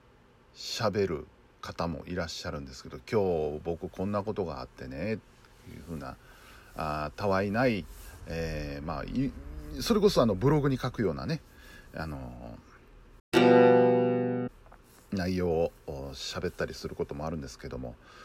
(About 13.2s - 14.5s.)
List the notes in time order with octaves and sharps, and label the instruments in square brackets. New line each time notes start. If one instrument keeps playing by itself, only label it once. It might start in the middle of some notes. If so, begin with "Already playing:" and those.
[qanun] B2 F3 G3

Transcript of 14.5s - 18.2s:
内容を喋ったりすることもあるんですけども